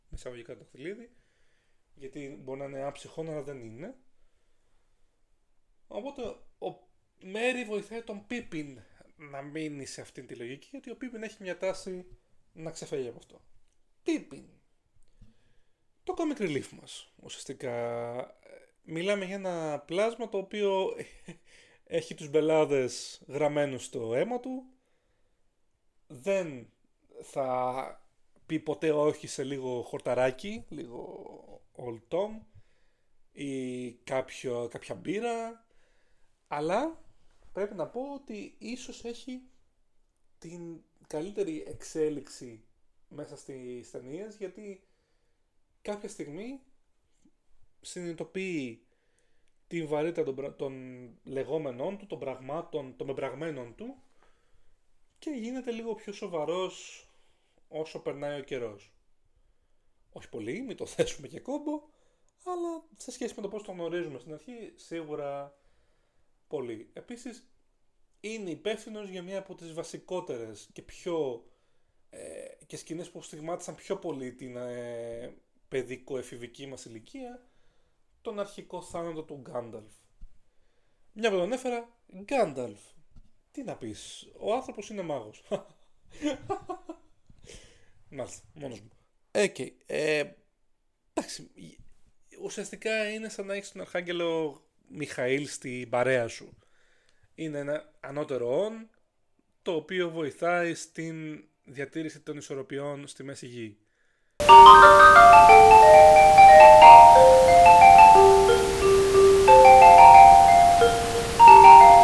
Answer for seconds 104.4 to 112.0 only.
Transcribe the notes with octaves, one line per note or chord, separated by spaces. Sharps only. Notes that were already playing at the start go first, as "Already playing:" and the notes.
Already playing: D5
G4 A#5 D6
C6 D#6
G6
D5 D6 F6
D#6 G6
F5 D6 F6
A5
A4 G5
A5
D#5
G5
G5
G5
D#5
A5
F5 G5 A#5
C5
F5
A5
F5 G5
A5
G4
A#4
G4
G4
C5 A5
G5
F5 A5
G5 A#5
F5 G5
F5
A#4
A#4
A#5
G4 A5
G5 A#5
F5